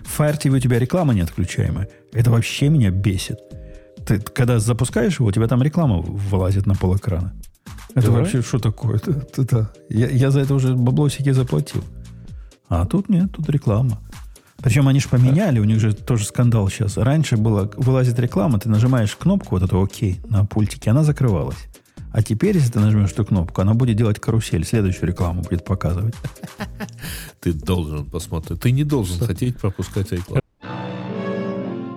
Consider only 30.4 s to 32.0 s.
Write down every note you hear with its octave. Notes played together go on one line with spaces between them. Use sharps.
B1 A2 C3 E3 D4 A5
G3 A3 C#5
C4 F4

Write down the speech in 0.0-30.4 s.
Fire TV у тебя реклама не отключаемая. Это вообще меня бесит. Ты когда запускаешь его, у тебя там реклама вылазит на пол экрана. Это Давай. вообще что такое? Это, это, это. Я, я за это уже баблосики заплатил. А тут нет, тут реклама. Причем они же поменяли, у них же тоже скандал сейчас. Раньше было, вылазит реклама, ты нажимаешь кнопку, вот эту ОК на пультике, она закрывалась. А теперь, если ты нажмешь эту кнопку, она будет делать карусель, следующую рекламу будет показывать. Ты должен посмотреть. Ты не должен хотеть пропускать рекламу.